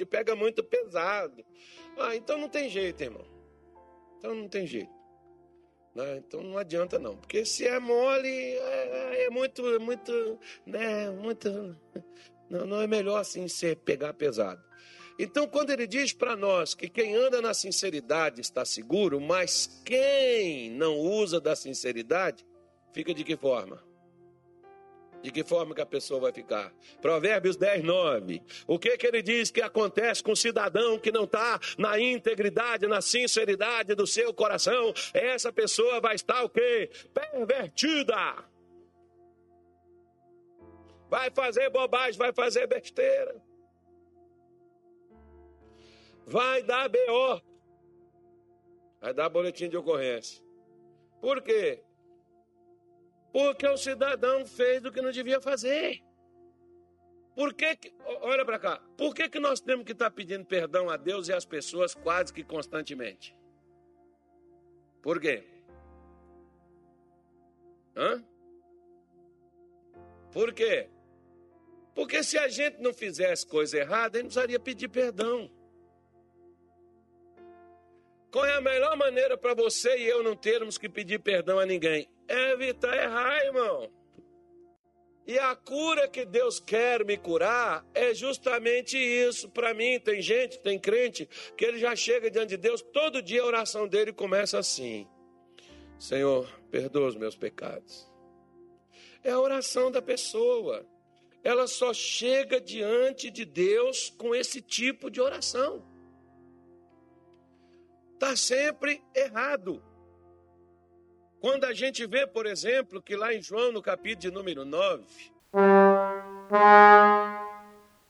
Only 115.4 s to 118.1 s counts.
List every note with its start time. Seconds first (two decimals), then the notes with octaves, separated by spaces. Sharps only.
115.55 G3
116.53 G#3